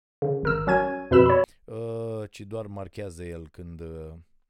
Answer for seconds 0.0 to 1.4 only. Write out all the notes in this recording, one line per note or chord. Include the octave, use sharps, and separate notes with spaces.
C#3
G#1 A#4 E6
F#3 C#4 G#6 D#7
F2 B2 B4 B5 E6 E7
C#5 B5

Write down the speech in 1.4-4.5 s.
uh, ci doar marchează el când uh,